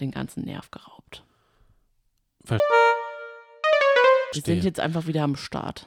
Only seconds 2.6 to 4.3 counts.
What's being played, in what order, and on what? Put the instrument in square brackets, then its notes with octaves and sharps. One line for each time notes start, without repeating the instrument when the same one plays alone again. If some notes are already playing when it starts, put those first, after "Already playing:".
Already playing: [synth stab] D5
[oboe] A#4
[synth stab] D#5
D5
C#5
B4
C5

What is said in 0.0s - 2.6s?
den ganzen Nerv geraubt. Wir